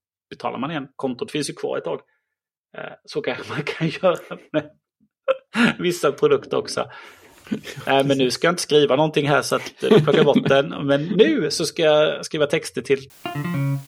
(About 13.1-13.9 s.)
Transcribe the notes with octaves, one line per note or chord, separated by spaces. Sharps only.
F4
D3
F3
C#3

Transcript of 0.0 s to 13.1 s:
betalar man igen. Kontot finns ju kvar ett tag. Eh, så kanske man kan göra med vissa produkter också. Nej, men nu ska jag inte skriva någonting här så att du plockar bort den. Men nu så ska jag skriva texter till